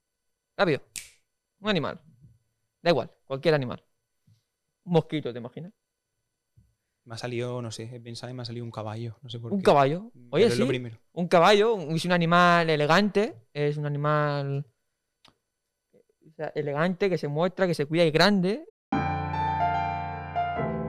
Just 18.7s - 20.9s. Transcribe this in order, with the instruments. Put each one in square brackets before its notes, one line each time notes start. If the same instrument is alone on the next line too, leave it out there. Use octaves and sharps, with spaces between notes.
[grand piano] F2 D3 G5
A5
G5
F5
G5
F5
D2 C3 E3 E5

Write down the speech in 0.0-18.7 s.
Rápido. Un animal. Da igual, cualquier animal. Un mosquito, ¿te imaginas? Me ha salido, no sé, he pensado y me ha salido un caballo. No sé por Un qué. caballo. Oye, Pero es lo sí. primero. Un caballo un- es un animal elegante. Es un animal o sea, elegante, que se muestra, que se cuida y grande.